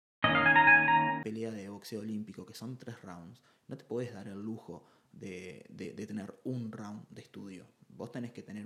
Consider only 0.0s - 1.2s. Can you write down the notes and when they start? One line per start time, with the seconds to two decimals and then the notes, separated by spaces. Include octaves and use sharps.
0.24 D#3 A#3 C#4 D#5
0.35 F5
0.46 G#5
0.56 A#5
0.67 G#5
0.88 A#5